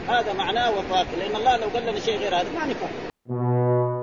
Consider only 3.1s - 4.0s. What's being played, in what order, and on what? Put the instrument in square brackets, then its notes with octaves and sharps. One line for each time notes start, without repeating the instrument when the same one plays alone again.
[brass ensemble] B2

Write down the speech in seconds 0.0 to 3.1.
هذا معناه وفواكه لأن الله لو قال لنا شيء غير هذا ما نفهم.